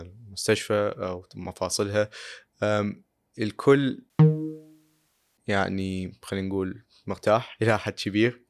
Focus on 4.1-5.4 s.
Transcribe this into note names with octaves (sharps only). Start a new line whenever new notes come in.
D#3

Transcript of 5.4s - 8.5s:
يعني خلينا نقول مرتاح إلى حد كبير